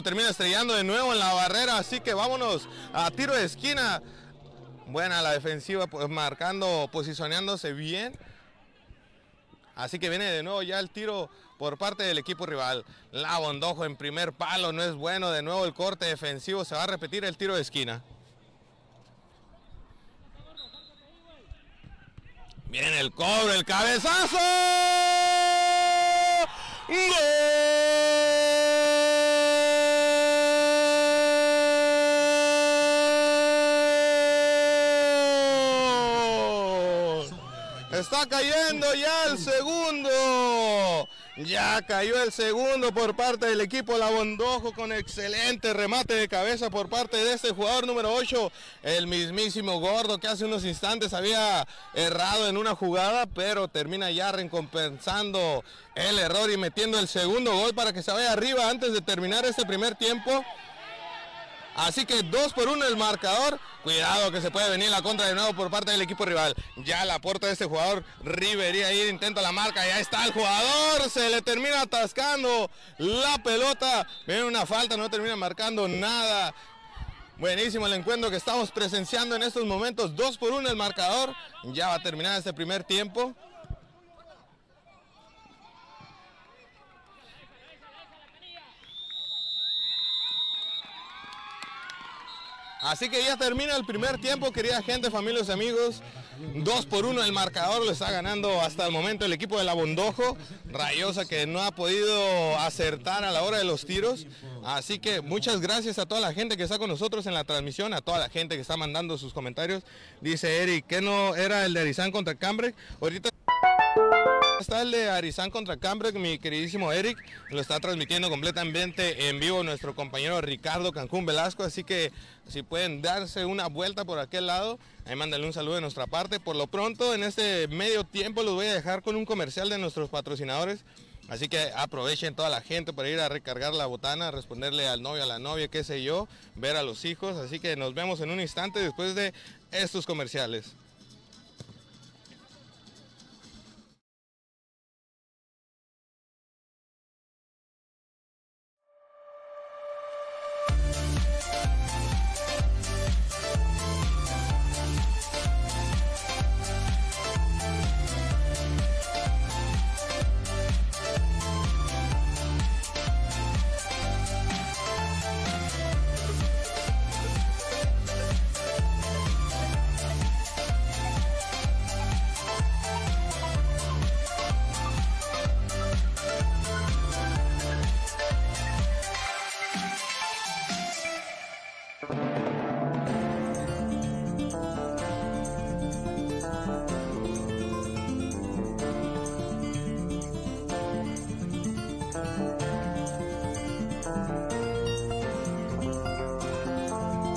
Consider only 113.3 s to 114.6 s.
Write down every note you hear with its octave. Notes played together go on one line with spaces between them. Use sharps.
B5
F#5
A5
A4
F5
C5
D6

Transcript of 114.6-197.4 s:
está el de Arizán contra Cambrec, mi queridísimo Eric. Lo está transmitiendo completamente en vivo nuestro compañero Ricardo Cancún Velasco. Así que si pueden darse una vuelta por aquel lado, ahí mándale un saludo de nuestra parte. Por lo pronto, en este medio tiempo los voy a dejar con un comercial de nuestros patrocinadores. Así que aprovechen toda la gente para ir a recargar la botana, responderle al novio, a la novia, qué sé yo, ver a los hijos. Así que nos vemos en un instante después de estos comerciales.